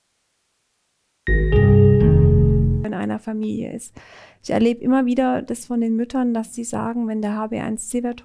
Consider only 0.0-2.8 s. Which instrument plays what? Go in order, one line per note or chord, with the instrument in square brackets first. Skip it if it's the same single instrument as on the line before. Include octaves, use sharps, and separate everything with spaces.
[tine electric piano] G#1 A#6
[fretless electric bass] C2 G2 [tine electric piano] G#4
[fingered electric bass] F1 A3 [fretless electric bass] D#3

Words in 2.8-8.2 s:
in einer Familie ist. Ich erlebe immer wieder das von den Müttern, dass sie sagen, wenn der HB1C-Wert